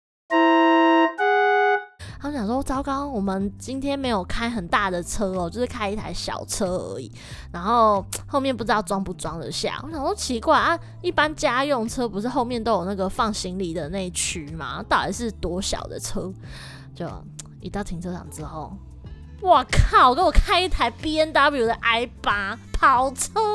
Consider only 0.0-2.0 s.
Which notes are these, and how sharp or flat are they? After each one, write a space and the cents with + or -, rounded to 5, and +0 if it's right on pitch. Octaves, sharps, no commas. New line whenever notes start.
E4 +0 C5 +0 A#5 +0
G#4 -20 F#5 +0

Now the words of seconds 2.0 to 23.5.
他们想说，糟糕，我们今天没有开很大的车哦，就是开一台小车而已。然后后面不知道装不装得下。我想说奇怪啊，一般家用车不是后面都有那个放行李的那一区吗？到底是多小的车？就一到停车场之后，我靠！给我开一台 BMW 的 i8 跑车